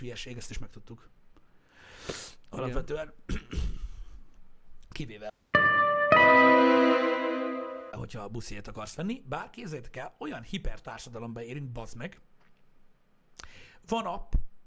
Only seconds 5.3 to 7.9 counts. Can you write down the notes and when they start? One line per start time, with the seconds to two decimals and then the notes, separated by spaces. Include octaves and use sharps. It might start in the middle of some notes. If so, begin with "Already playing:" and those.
5.55 D5
6.12 C4 E4 B4 D#5 B5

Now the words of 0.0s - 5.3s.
hülyeség, ezt is megtudtuk. Alapvetően. Kivéve,